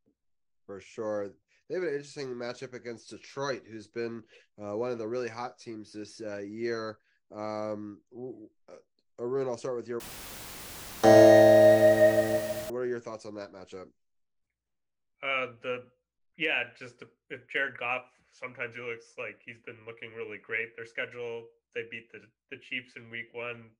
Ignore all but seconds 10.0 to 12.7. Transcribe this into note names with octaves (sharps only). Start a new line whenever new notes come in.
A2 D#5